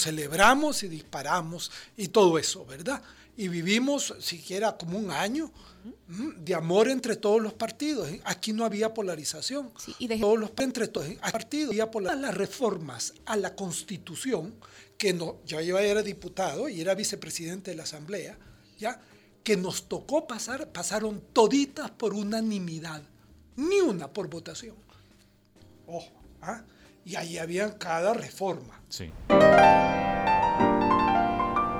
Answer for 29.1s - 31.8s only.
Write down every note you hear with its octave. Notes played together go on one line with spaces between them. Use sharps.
G2 D#3 G3 C4 D5
D#5
F5
G5
A5
A5
A#5
A#2 G3 A#3 D4 A#5
A5
C6
A5
G5
F5
C6
D6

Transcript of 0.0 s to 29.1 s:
celebramos y disparamos y todo eso, ¿verdad? Y vivimos siquiera como un año de amor entre todos los partidos. Aquí no había polarización. Sí, y de- Todos los entre todos los partidos había polar- las reformas a la Constitución que no, yo ya era diputado y era vicepresidente de la Asamblea, ya que nos tocó pasar, pasaron toditas por unanimidad, ni una por votación. Ojo, ¿ah? y ahí habían cada reforma. Sí,